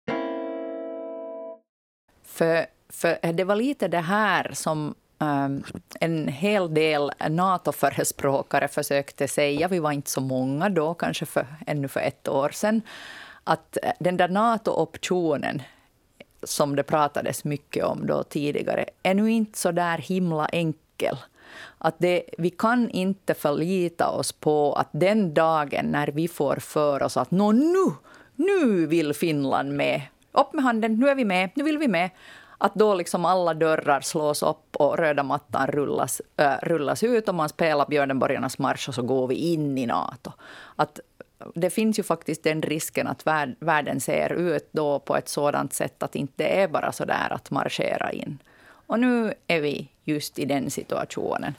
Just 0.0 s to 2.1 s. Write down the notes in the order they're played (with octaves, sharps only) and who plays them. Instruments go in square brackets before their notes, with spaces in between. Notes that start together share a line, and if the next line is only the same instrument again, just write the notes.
[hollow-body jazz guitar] A#3 C4 C#4 E4